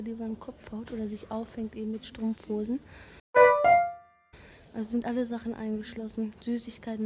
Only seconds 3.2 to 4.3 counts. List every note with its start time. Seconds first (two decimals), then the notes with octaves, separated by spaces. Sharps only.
3.35 B4 D5
3.64 F5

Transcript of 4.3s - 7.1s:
Also sind alle Sachen eingeschlossen. Süßigkeiten